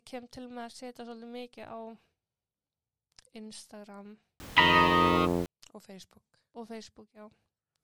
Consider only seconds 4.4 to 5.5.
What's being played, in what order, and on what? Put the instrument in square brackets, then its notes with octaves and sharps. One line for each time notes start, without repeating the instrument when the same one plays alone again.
[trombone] F2 [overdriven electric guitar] D#3 [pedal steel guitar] D#5 A#5 B5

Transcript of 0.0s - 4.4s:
kem til með að setja svolítið mikið á Instagram